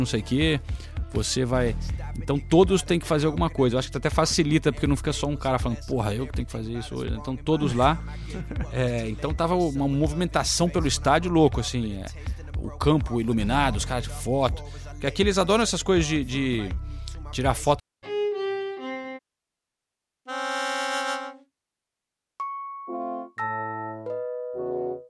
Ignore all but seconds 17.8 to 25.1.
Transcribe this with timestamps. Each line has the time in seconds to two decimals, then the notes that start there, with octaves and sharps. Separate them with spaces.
18.03 G#4
18.35 G4
18.80 C4
20.28 C4 C#4
22.40 C#6
22.87 A3 C4 F4
23.38 A2 A5 E6 A#6
24.06 B4 D#5
24.53 E2 C#3 F#4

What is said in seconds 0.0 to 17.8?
não sei o quê você vai. Então todos têm que fazer alguma coisa. Eu acho que até facilita, porque não fica só um cara falando, porra, eu que tenho que fazer isso hoje. Então todos lá. É, então tava uma movimentação pelo estádio louco, assim. É, o campo iluminado, os caras de foto. Porque aqui eles adoram essas coisas de, de tirar foto